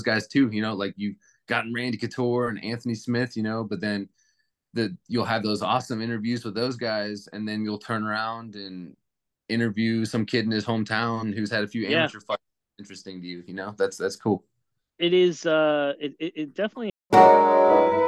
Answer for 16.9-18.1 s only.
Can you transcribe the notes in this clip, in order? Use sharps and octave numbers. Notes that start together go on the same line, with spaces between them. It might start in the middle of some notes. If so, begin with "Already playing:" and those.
F#3 G#3 D4 F#4 A#4
E4 B4